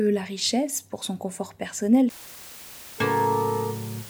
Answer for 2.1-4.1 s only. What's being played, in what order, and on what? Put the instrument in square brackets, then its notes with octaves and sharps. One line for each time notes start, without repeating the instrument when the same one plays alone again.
[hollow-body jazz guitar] A2 C#3 F#3 [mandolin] A#3 B3 [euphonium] A4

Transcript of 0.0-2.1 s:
la richesse, pour son confort personnel,